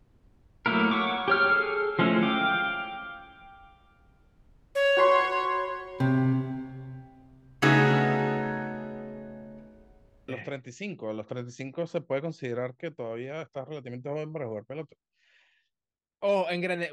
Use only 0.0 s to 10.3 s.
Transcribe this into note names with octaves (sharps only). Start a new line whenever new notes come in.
F#3 A3 A#3 E4 A#4
C#5 F#5 C#6 D6
G4 C#5 F6
G#4 A4
F3 G#3 A3 C#4 E4
F5 G5 D6
C#5
F#4 B4 C6
C3
C#3 A3 B3 D#4 F#4 G#4